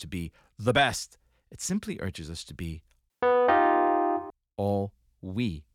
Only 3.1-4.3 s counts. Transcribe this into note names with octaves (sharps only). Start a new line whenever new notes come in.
B3
D#4 F4 G4 D#5